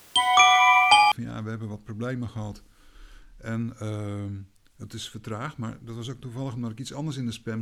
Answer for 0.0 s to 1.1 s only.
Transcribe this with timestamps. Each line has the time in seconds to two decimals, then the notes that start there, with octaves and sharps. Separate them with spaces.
0.16 F#5 B5 G7
0.37 D6 D7
0.91 G#5 G7